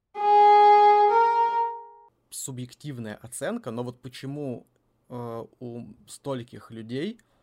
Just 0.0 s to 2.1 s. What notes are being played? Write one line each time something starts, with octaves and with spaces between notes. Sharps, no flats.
G#4
A#4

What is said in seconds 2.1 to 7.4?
субъективная оценка, но вот почему э, у стольких людей